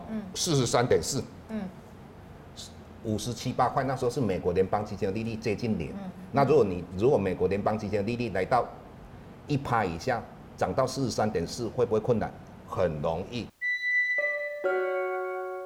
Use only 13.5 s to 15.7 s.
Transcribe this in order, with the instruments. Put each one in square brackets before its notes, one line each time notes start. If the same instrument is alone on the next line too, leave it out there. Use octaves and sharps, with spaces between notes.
[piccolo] B6
[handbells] D5
[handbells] F#4 C#5 F6 [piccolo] F#5